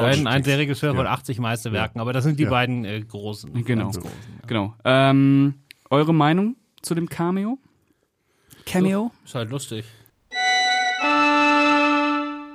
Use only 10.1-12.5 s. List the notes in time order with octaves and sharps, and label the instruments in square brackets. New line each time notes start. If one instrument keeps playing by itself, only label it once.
[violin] F#5 B6
[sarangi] D4 [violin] E6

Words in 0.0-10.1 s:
ein, ein der Regisseur von Ja. 80 Meisterwerken, aber das sind die Ja. beiden äh, großen. Genau. ganz großen, ja. Genau. Ähm, eure Meinung zu dem Cameo? Cameo? Ist halt lustig.